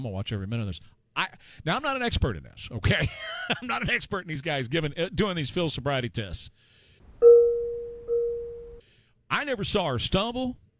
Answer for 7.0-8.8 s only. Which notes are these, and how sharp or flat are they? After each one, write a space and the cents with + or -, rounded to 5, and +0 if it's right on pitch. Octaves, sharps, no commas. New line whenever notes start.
A#4 +25
A#4 +20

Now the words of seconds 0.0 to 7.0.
gonna watch every minute of this. I now I'm not an expert in this. Okay, I'm not an expert in these guys giving uh, doing these field sobriety tests.